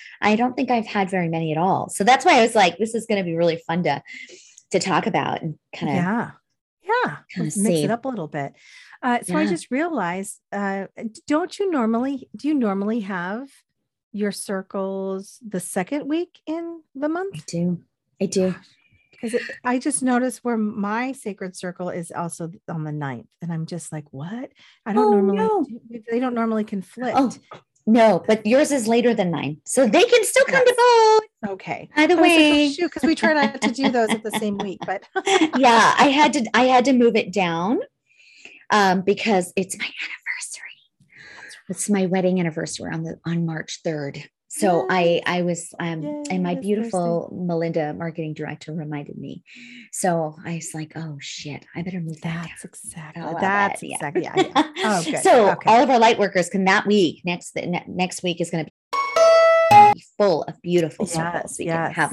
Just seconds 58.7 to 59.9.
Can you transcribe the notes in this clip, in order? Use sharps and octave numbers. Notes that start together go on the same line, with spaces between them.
C#6
E5
G#4